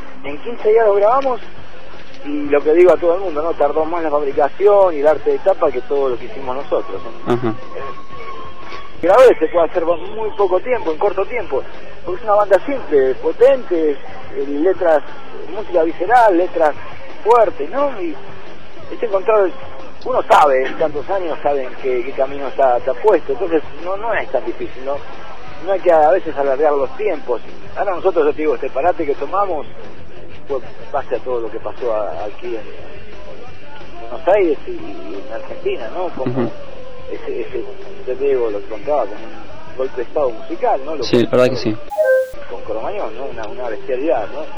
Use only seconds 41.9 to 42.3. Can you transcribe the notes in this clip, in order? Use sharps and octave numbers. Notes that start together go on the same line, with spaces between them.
G#5
D#5
C5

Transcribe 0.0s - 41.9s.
en 15 días los grabamos y lo que digo a todo el mundo, ¿no? Tardó más la fabricación y darte de etapa que todo lo que hicimos nosotros. ¿no? grabadores se puede hacer en muy poco tiempo, en corto tiempo, porque es una banda simple, potente, eh, letras, música visceral, letras fuertes, ¿no? Y es encontrar, uno sabe, en tantos años saben qué, qué camino está, está, puesto, entonces no, no es tan difícil, ¿no? No hay que a veces alargar los tiempos. Ahora nosotros, yo te digo, este parate que tomamos base a todo lo que pasó aquí en Buenos Aires y, en Argentina, ¿no? Como ese, ese, te digo, lo que contaba, como un golpe de estado musical, ¿no? Lo sí, la verdad que sí.